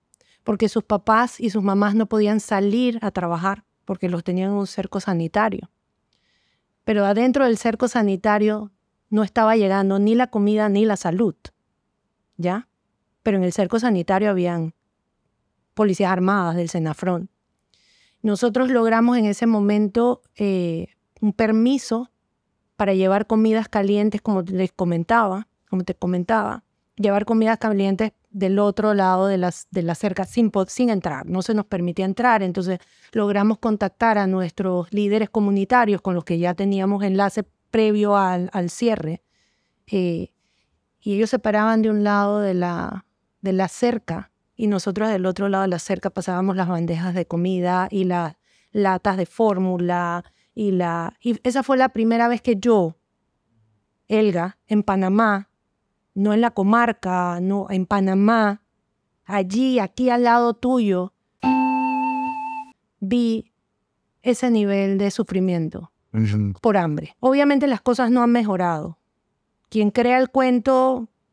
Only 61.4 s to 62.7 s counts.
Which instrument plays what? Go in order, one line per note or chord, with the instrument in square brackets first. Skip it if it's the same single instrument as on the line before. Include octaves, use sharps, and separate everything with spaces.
[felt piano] C4 [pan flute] A5